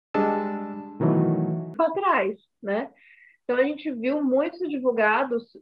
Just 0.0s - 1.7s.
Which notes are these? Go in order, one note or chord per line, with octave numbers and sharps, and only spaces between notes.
G3 G#3 D4 A5 E6
B2 D#3 E3 F#3 A3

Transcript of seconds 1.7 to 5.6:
para trás, né? Então, a gente viu muitos advogados